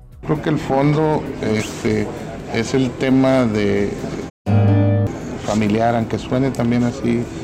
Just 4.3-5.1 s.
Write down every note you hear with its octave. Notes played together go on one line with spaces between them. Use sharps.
G#2 G3 A#3 D4
D4